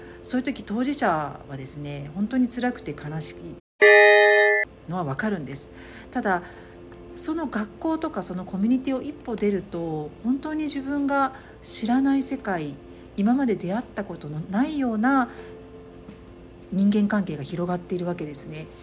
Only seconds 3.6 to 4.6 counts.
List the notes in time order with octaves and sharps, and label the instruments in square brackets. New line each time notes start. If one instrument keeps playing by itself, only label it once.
[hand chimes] G#4 [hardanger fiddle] D#5 G#5 [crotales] A6 B6 C7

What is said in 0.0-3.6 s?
そういう時当事者はですね本当に辛くて悲しい